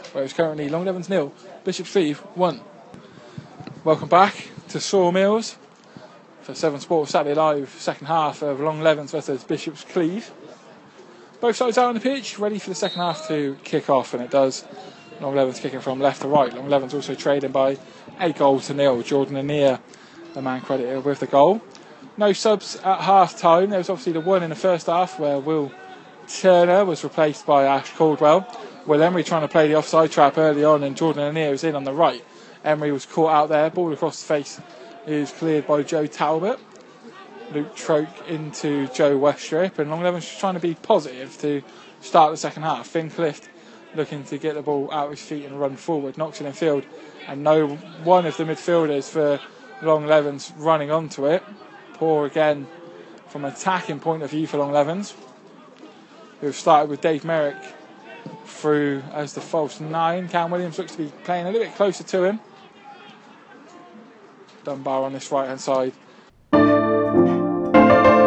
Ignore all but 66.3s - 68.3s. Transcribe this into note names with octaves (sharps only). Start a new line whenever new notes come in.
A2 A3 D4 D5
F3 C4 F4
A2 A3 C4 C5 F5
D5
C5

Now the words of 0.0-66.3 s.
where it's currently Long Levens nil, Bishop Cleeve one. Welcome back to Sawmills for Seven Sports Saturday Live, second half of Long Levens versus Bishop's Cleeve. Both sides out on the pitch, ready for the second half to kick off, and it does. Long Levens kicking from left to right. Long Levens also trading by eight goals to nil. Jordan Anir, the man credited with the goal. No subs at half time. There was obviously the one in the first half where Will Turner was replaced by Ash Caldwell. Will Emery trying to play the offside trap early on, and Jordan Anir was in on the right. Emery was caught out there, ball across the face is cleared by Joe Talbot. Luke Troke into Joe Westrip, and Long Levens trying to be positive to start the second half. Finn Clift looking to get the ball out of his feet and run forward, knocks it in field, and no one of the midfielders for Long Levens running onto it. Poor again from an attacking point of view for Long Levens, who have started with Dave Merrick through as the false nine. Cam Williams looks to be playing a little bit closer to him. Dunbar on this right hand side,